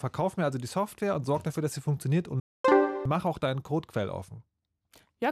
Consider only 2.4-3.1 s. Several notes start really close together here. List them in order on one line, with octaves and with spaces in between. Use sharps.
C5 D4 G4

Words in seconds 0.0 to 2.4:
verkauf mir also die Software und sorg dafür, dass sie funktioniert und